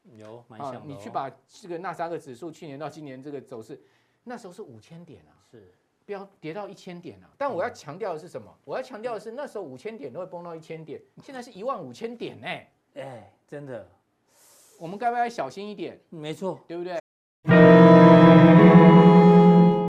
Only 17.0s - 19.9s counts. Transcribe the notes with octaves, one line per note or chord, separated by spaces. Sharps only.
C3 E3 F3 D#4 A#4 D#5 E5
F#3 A3 G#4